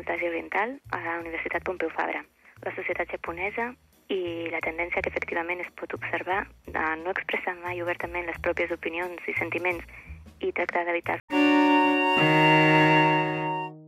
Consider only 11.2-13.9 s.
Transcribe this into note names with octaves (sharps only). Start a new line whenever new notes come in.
D4 F#4 C#5 A#5
D#3